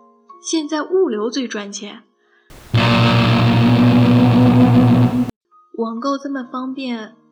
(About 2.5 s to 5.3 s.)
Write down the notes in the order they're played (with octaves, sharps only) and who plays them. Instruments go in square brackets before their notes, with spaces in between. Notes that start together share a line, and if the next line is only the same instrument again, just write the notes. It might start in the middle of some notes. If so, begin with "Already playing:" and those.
[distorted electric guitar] B1 A#2
[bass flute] B3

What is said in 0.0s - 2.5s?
：“现在物流最赚钱，